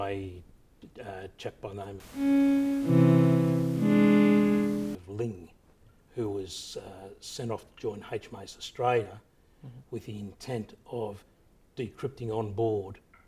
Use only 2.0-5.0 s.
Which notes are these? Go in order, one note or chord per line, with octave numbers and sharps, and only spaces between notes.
C#4
C3 E3
G#3 D4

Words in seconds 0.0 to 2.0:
a uh, chap by the name